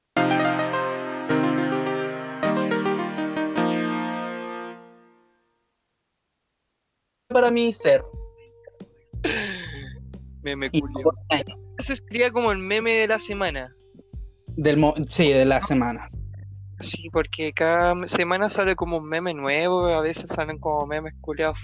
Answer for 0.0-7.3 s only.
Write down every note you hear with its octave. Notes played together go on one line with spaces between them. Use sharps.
C3 F3 D#4 F5
G5
D#5
F5
D#5
C5
C3 D#3 C4 D#4 A#4
F4
F4
G4
G4
D#3 G3 A#3 D#5
C5
A#4
G4
F4
D#4
D#4
F3 A#3 D#4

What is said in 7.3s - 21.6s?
para mi ser. Meme culio. Ese sería como el meme de la semana. Del mo- sí, de la semana. Sí, porque cada semana sale como un meme nuevo, a veces salen como memes culiados